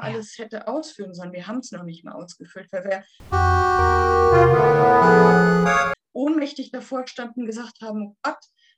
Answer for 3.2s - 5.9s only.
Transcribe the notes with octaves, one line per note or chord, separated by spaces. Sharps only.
F2 F#4 G4
E2 A#4
C3 F4
A2 D3 B3
F3 G#4 A4 F#6
C#5 F5 D6 D#6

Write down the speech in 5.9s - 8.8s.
ohnmächtig davor standen und gesagt haben, oh Gott,